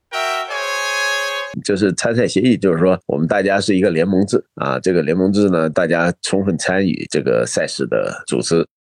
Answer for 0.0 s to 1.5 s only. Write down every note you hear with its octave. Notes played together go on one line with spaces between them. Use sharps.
F#4 A#4 E5 G5
G#4 C5 C#5 G#5